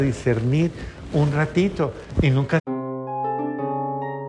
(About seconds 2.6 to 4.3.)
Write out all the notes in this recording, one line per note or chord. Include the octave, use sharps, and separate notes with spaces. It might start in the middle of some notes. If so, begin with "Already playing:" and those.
C3
G#5
A4
D4
C#3
A#5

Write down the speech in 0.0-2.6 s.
discernir un ratito y nunca